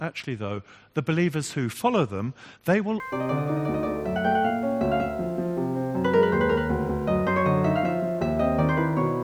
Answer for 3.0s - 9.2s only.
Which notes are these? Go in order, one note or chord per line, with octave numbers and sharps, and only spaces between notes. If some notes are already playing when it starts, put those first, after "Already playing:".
Already playing: C5
C3 D5
D#5
D3 D5
D#5
D#4 D5
D#5
D2 D5
D#5
A3 D5
F#2 E5
F#5
A3 G5
F#5
A#2 F5
C#4
D2 E5
F5
D2 E5
F3
F3
C3
C4
F#2
B4
G#3 A#4
B4
D#2 C5
B4
D#2 A#4
B4
D2
D2
F#2 D#5
F#2 C5
C#5
D3 D#5
D#4 E5
F5
F3 E5
F3
D#2 E5
C4 D#5
D#3 D5
C5
E4 B4
B2 C#5